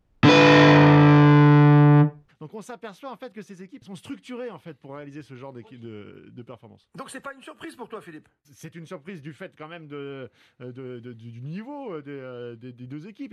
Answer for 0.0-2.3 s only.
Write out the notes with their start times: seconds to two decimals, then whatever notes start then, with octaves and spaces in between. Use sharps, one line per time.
0.24 D3 B4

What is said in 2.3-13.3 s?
Donc on s'aperçoit en fait que ces équipes sont structurés en fait pour réaliser ce genre de, de performance. Donc c'est pas une surprise pour toi, Philippe? C'est une surprise du fait quand même de, du niveau euh, euh, des, deux équipes